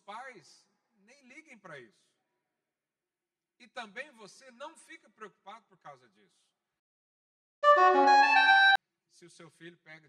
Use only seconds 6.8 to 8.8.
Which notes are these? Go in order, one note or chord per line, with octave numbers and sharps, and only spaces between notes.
D5
F#4
C#4
G#5
A5
G5
G5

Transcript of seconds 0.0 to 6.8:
pais nem liguem para isso. E também você não fica preocupado por causa disso.